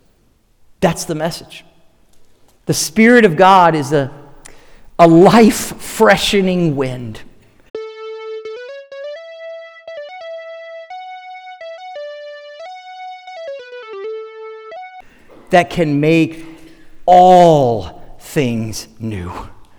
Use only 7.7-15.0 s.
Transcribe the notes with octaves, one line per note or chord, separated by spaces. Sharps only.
A4
A4
B4
C#5
C#5
D5
E5
E5
D5
F#5
E5
F#5
E5
F#5
D5
E5
F#5
F#5
E5
C#5
B4
B4
A4
G4
A4
E5
F#5